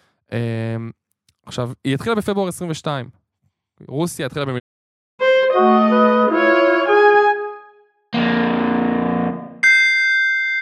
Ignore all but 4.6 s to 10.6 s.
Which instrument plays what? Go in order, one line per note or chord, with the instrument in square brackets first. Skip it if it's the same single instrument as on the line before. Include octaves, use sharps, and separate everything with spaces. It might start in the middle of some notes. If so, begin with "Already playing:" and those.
[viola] C5
[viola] A3 D#5 [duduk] F#4
[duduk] B4
[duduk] E4 [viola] F4 C#5
[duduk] G#4 [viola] G#5
[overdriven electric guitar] F2 A#3
[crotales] G6 C7